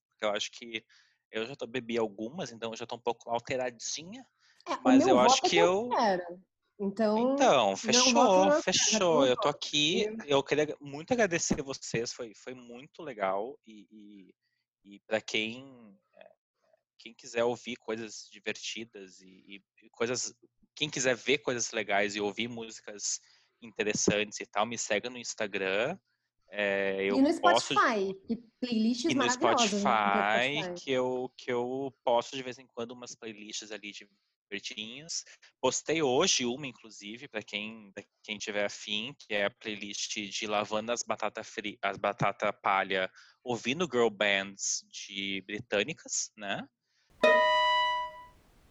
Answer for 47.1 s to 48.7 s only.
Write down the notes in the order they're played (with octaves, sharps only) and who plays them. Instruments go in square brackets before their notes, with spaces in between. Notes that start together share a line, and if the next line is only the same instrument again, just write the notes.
[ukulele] D#5 [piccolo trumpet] B5